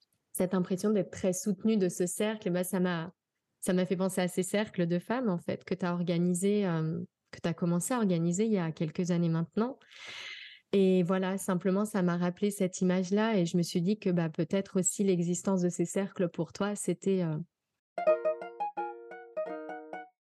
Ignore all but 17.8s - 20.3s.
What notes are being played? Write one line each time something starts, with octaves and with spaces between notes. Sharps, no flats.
F5
F4 A#4 D#5
D#5
F5
G#5
F4 A#4 G#5
F#5
D#5
D#4 A#4 F5
F#5
F#5